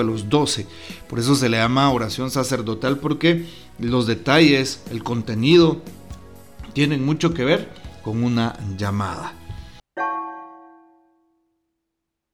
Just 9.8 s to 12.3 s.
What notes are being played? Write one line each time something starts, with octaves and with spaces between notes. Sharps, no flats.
E4 C#5 F5 F#5 A5 C#6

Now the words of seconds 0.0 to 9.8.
de los doce. Por eso se le llama oración sacerdotal, porque los detalles, el contenido, tienen mucho que ver con una llamada.